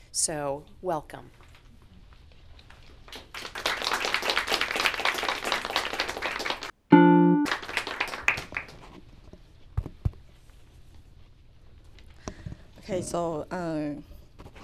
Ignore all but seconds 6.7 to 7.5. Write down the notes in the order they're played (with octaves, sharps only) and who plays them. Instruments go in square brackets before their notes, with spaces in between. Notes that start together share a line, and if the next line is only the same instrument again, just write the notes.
[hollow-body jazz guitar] F3 [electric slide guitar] D4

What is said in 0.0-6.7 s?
So, welcome.